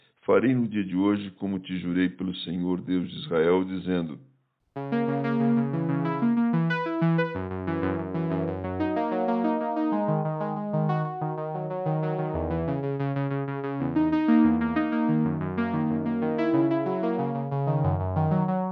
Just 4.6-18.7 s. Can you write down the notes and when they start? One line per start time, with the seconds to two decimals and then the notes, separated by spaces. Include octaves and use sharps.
4.76 C#3
4.92 A#3
5.08 C#3
5.24 A#3
5.40 C#3
5.56 C#3
5.73 E3
5.89 C#3
6.05 E4
6.22 A#3
6.37 A#3
6.53 E3
6.70 B4
6.86 E4
7.01 E3
7.18 B4
7.35 F#2
7.50 F#2
7.67 E3
7.82 F#2
7.99 F#2
8.14 E3
8.30 F#2
8.48 F#2
8.64 F#3
8.80 D#4
8.96 A#3
9.11 F#3
9.28 A#3
9.44 D#4
9.61 A#3
9.76 D#4
9.92 G#3
10.08 D#3
10.25 D#3
10.40 G#3
10.56 G#3
10.73 D#3
10.89 F#4
11.05 F#4
11.21 D#3
11.37 D#3
11.54 F#3
11.70 F#3
11.86 D#3
12.03 F#3
12.18 D#3
12.34 E2
12.50 E3
12.67 C#3
12.83 C#3
13.00 C#3
13.16 C#3
13.31 C#3
13.48 C#3
13.63 C#3
13.80 E2
13.95 D#4
14.12 D#4
14.28 A#3
14.44 E2
14.61 A#3
14.76 D#4
14.92 A#3
15.08 D#3
15.25 F#2
15.40 F#2
15.57 A#3
15.73 D#3
15.90 F#2
16.06 A#3
16.22 D#3
16.38 E4
16.53 C#3
16.71 E4
16.86 F#3
17.03 A#3
17.18 C#3
17.34 C#3
17.51 C#3
17.67 D#3
17.84 F#2
18.00 F#2
18.16 D#3
18.31 F#3
18.48 F#3